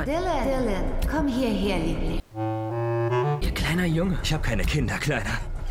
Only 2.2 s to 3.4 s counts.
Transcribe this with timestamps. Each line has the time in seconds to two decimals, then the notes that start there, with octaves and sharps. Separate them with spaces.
2.34 A2
2.71 A#2
3.10 B2
3.23 D3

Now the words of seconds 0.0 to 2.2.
Dylan, Dylan, komm hierher, Liebling.